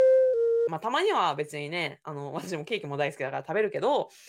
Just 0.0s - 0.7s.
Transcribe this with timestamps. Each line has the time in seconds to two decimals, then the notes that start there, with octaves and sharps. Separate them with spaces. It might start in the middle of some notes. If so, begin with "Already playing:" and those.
Already playing: C5
0.34 A#4